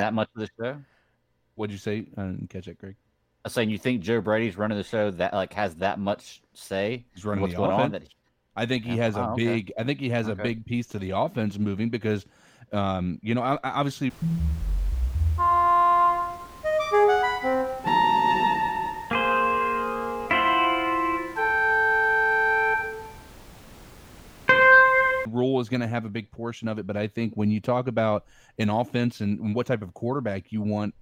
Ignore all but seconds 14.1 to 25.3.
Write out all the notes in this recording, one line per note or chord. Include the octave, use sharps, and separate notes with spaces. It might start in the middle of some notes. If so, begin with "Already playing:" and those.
E3
D2
F#1
B1
E2
F4
D#5
D6
G#4
F#5
B5
C4
A5 A#5
A#3 G#4 C5
E4 F4 C5 F#5
A4 G5
C5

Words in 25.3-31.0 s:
Rhule is going to have a big portion of it. But I think when you talk about an offense and what type of quarterback you want